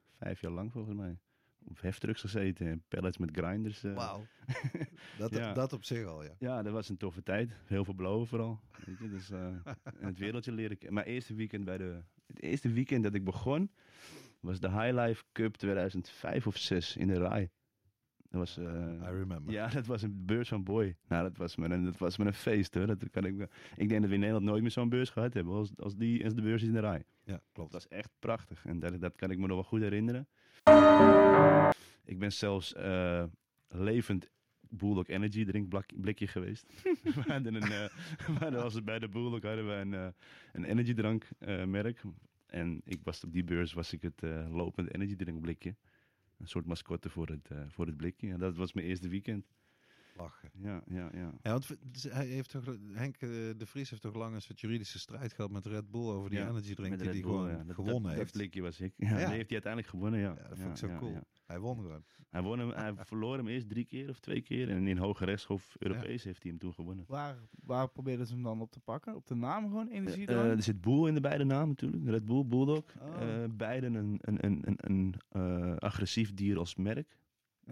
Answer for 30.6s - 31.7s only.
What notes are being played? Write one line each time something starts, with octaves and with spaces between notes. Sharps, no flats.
G2 D#5
G3
G#1